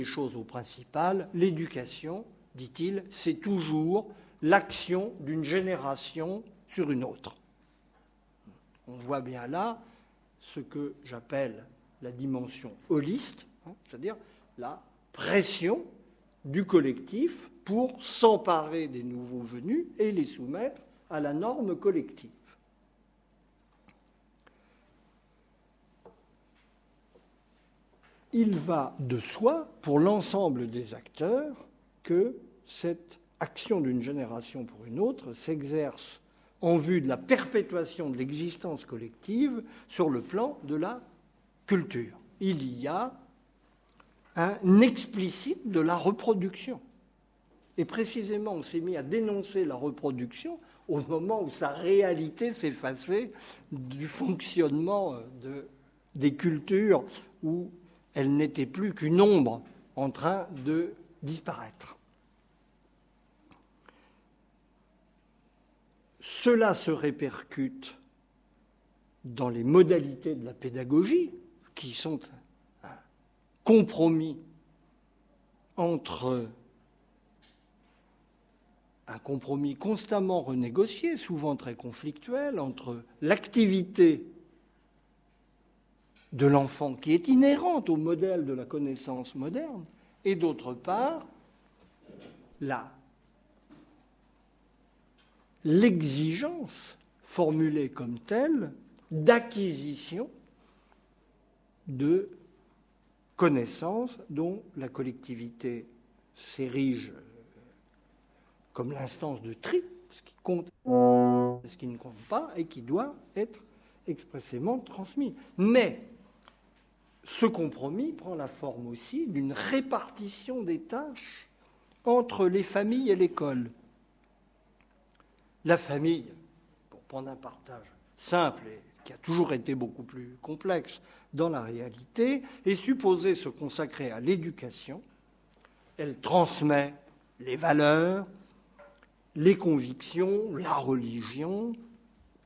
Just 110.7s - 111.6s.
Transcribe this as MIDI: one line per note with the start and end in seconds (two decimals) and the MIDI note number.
110.88 111.53 47
110.88 111.53 59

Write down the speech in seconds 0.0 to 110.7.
choses au principal, l'éducation, dit-il, c'est toujours l'action d'une génération sur une autre. On voit bien là ce que j'appelle la dimension holiste, hein, c'est-à-dire la pression du collectif pour s'emparer des nouveaux venus et les soumettre à la norme collective. Il va de soi, pour l'ensemble des acteurs, que cette action d'une génération pour une autre s'exerce en vue de la perpétuation de l'existence collective sur le plan de la culture. Il y a un explicite de la reproduction. Et précisément, on s'est mis à dénoncer la reproduction au moment où sa réalité s'effaçait du fonctionnement de, des cultures où elle n'était plus qu'une ombre en train de disparaître. Cela se répercute dans les modalités de la pédagogie, qui sont un compromis entre un compromis constamment renégocié, souvent très conflictuel, entre l'activité de l'enfant qui est inhérente au modèle de la connaissance moderne, et d'autre part, la l'exigence formulée comme telle d'acquisition de connaissances dont la collectivité s'érige comme l'instance de tri, ce qui compte